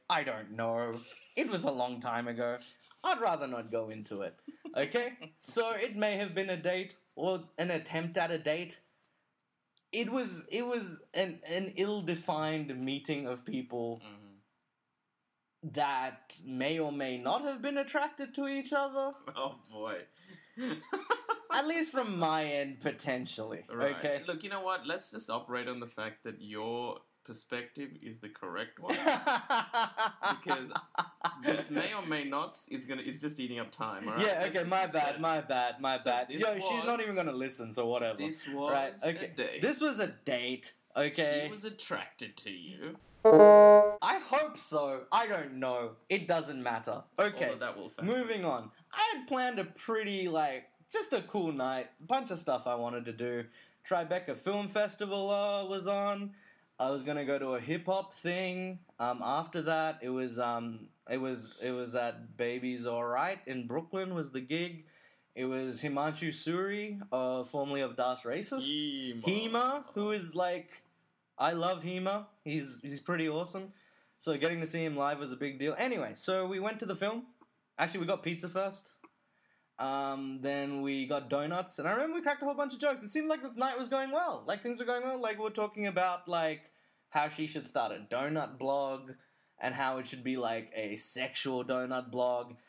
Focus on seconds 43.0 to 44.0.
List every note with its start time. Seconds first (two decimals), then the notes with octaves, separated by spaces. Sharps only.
43.25 A3
43.32 D#3
43.39 G#3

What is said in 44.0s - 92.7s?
I hope so. I don't know. It doesn't matter. Okay. All of that will factor. Moving on. I had planned a pretty like just a cool night. Bunch of stuff I wanted to do. Tribeca Film Festival uh, was on. I was gonna go to a hip hop thing. Um, after that, it was um, it was it was at Baby's Alright in Brooklyn was the gig. It was Himanshu Suri, uh, formerly of Das Racist. Heems. Heems, who is like, I love Heems. He's he's pretty awesome. So getting to see him live was a big deal. Anyway, so we went to the film. Actually, we got pizza first. Um, then we got donuts, and I remember we cracked a whole bunch of jokes. It seemed like the night was going well. Like things were going well. Like we were talking about like how she should start a donut blog, and how it should be like a sexual donut blog